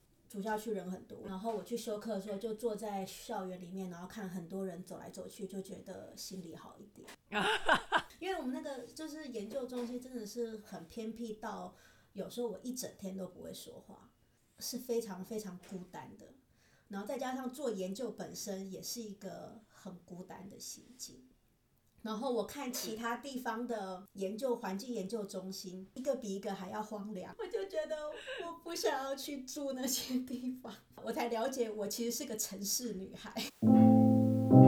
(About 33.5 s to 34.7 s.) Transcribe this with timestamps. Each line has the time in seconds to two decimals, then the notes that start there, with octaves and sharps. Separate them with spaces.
33.62 A2 A3 C4
34.50 C3 G3 C4 D#4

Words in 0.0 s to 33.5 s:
主校区人很多，然后我去修课的时候就坐在校园里面，然后看很多人走来走去，就觉得心里好一点。因为我们那个就是研究中心真的是很偏僻到，有时候我一整天都不会说话，是非常非常孤单的。然后再加上做研究本身也是一个很孤单的心境。然后我看其他地方的研究环境研究中心，一个比一个还要荒凉，我就觉得我不想要去住那些地方。我才了解，我其实是个城市女孩。